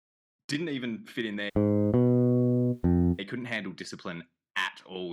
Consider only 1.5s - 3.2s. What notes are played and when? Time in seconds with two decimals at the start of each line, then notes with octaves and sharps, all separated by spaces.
1.56 G#2
1.94 B2
2.84 F2